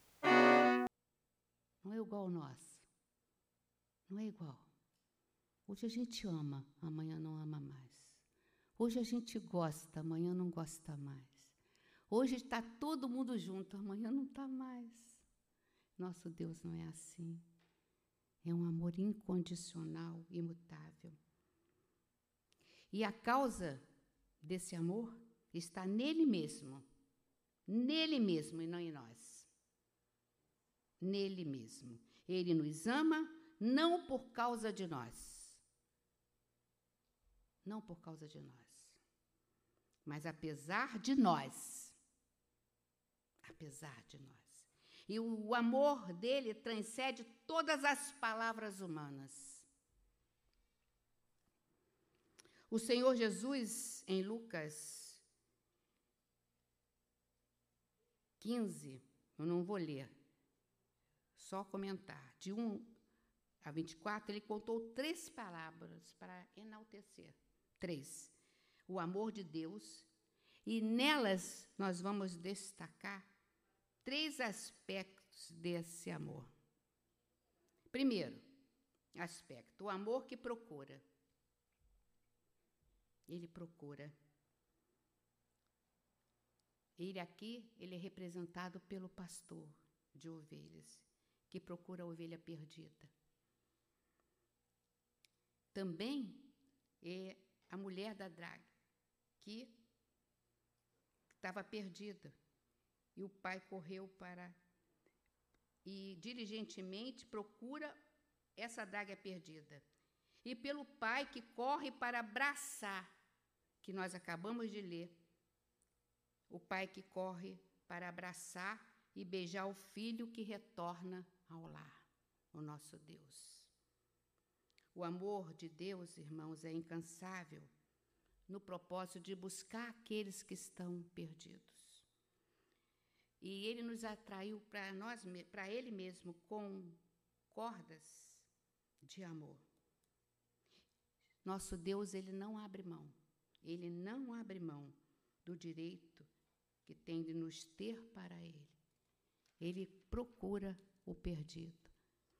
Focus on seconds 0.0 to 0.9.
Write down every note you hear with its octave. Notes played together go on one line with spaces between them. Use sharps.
C#3 B3 D4 D#4 F#4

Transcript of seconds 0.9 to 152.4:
Não é igual ao nosso. Não é igual. Hoje a gente ama, amanhã não ama mais. Hoje a gente gosta, amanhã não gosta mais. Hoje está todo mundo junto, amanhã não está mais. Nosso Deus não é assim. É um amor incondicional, imutável. E a causa desse amor está nele mesmo. Nele mesmo e não em nós. Nele mesmo. Ele nos ama não por causa de nós. Não por causa de nós. Mas apesar de nós. Apesar de nós. E o amor dele transcende todas as palavras humanas. O Senhor Jesus, em Lucas 15, eu não vou ler, só comentar, de 1 a 24, ele contou três palavras para enaltecer. Três. O amor de Deus, e nelas nós vamos destacar três aspectos desse amor. Primeiro aspecto, o amor que procura. Ele procura. Ele aqui, ele é representado pelo pastor de ovelhas, que procura a ovelha perdida. Também é a mulher da draga, que estava perdida. E o pai correu para e diligentemente procura essa draga perdida e pelo pai que corre para abraçar, que nós acabamos de ler. O pai que corre para abraçar e beijar o filho que retorna ao lar, o nosso Deus. O amor de Deus, irmãos, é incansável no propósito de buscar aqueles que estão perdidos. E ele nos atraiu para nós, para ele mesmo com cordas de amor. Nosso Deus, ele não abre mão. Ele não abre mão do direito que tem de nos ter para ele. ele procura o perdido.